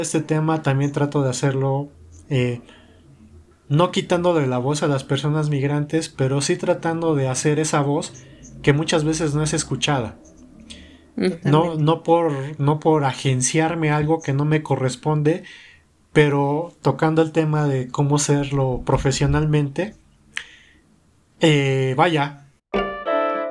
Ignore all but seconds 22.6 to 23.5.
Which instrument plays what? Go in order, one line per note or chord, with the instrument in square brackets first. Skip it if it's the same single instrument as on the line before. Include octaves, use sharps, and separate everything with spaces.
[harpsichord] C2 B4 F5 [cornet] D5
[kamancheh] D4 E4 [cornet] A4 [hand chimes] C5 D5 E5